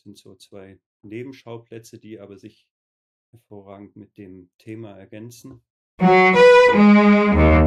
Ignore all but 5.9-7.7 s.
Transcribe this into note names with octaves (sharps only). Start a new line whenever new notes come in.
F#3
B4
G#3
D#2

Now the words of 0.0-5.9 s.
sind so zwei Nebenschauplätze, die aber sich hervorragend mit dem Thema ergänzen.